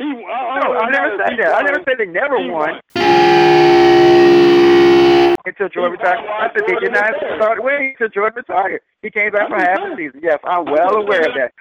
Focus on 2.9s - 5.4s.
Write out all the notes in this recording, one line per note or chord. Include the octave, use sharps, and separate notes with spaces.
F4 G#4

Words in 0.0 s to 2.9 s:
He, I, No, I never said that. I never said they never won won.